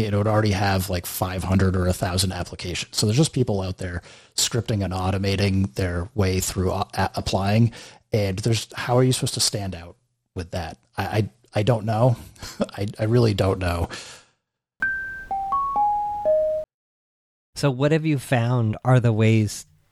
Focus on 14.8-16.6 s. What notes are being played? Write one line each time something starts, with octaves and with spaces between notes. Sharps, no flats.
G6
G5
C#6
G#5
D#5